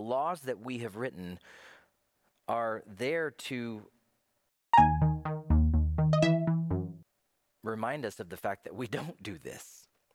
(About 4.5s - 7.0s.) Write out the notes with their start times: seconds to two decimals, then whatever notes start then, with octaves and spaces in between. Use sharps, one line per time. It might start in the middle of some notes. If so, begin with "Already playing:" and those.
4.73 A#5
4.77 D#2 G#5
5.02 D#3
5.25 D#3
5.50 D#2
5.74 D#2
5.98 D#3
6.13 D#5
6.22 E3 E5
6.47 E3
6.71 F#2